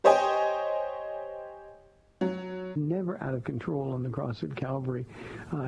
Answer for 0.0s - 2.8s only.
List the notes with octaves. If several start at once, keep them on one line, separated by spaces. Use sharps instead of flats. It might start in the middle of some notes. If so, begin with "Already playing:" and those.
G4 C5 C#5 D#5 G5 G#5
F#3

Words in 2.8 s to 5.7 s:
never out of control on the cross at Calvary. Uh,